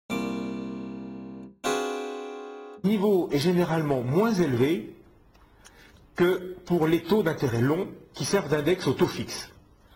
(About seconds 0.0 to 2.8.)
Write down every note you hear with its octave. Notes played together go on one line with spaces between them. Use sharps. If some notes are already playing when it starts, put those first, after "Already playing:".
C2 A#2 D6
C4 D4 F4 F#4 G#4 B4